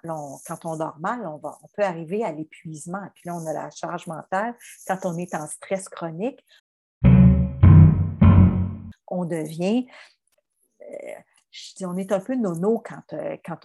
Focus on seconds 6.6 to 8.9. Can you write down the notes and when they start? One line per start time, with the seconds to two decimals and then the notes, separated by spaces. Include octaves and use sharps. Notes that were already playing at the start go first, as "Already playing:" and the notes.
7.04 D2 C3 F#3
7.62 F#1 F#2 D#3 A3
8.22 F#1 F#2 F#3 A3